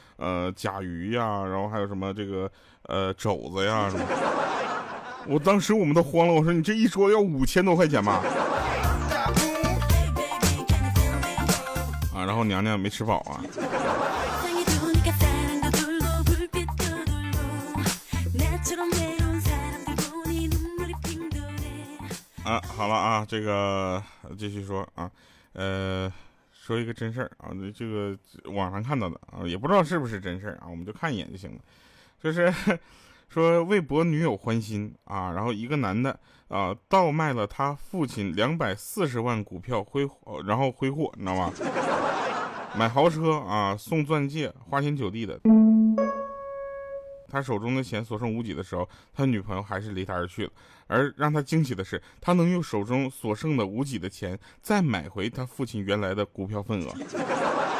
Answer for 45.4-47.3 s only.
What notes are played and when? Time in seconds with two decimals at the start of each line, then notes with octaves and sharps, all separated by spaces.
45.45 A3
45.98 C#5